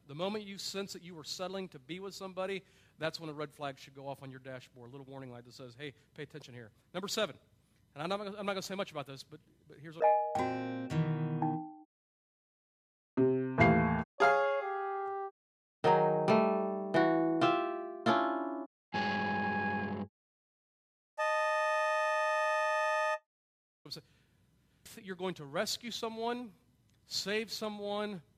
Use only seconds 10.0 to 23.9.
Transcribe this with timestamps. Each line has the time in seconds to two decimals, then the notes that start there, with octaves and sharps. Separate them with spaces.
10.01 A#4 D#5 G#5
10.35 A#2 C4 F#4 G5
10.90 B2 D#3 E3
11.42 D#4 G5
13.17 C3
13.58 D#2 A2 E3 F5 C7
14.20 G#4 C#5 F5 F6
14.62 G4
15.84 D#3 F#3 D#4 G#4
16.28 G3 A3
16.94 E3 F#4
17.41 F4 G4 E5
18.06 C#4 D4 E4 F4
18.94 G2 F#3 G#3 G#5
21.19 D#5 A5